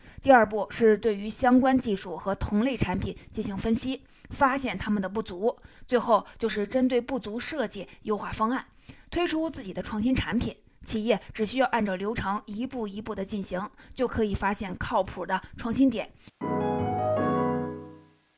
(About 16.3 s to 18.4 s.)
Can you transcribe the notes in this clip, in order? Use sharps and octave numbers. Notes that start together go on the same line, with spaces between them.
F#2 D#3 G#3 B3 B5
G#5
G#1 F#5
D#5
F#2 D#3 G#3 B3 C#5
B5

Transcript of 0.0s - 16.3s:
第二步是对于相关技术和同类产品进行分析。发现他们的不足，最后就是针对不足设计优化方案，推出自己的创新产品。企业只需要按照流程一步一步的进行，就可以发现靠谱的创新点，